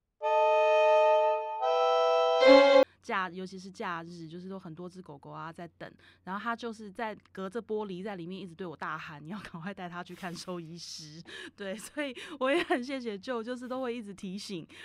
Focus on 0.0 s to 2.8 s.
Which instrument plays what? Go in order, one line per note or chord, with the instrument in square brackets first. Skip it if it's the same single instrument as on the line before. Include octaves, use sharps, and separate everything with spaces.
[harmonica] A4 D#5
B4 E5 G5
[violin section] C#4 C5